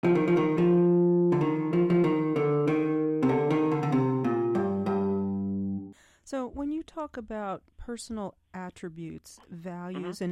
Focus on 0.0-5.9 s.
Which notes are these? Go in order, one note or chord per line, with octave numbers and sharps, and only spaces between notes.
F3
D#3
F3
D#3
F3
D3
D#3
F3
F3
D#3
D3
D#3
C3
D3
D#3
D3
D3
C3
A#2
G2
G2